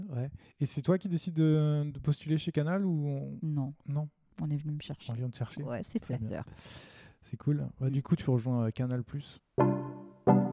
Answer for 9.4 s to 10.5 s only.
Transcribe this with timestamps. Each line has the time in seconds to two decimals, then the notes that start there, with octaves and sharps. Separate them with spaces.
9.58 C3 G3 D4 F4
10.27 C3 E3 G3 B3 D4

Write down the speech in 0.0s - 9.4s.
Ouais. Et c'est toi qui décides de, de postuler chez Canal ou on- Non, non on est venu me On chercher. vient de chercher. Ouais, c'est flatteur. C'est cool. Bah, Du coup, tu rejoins euh, Canal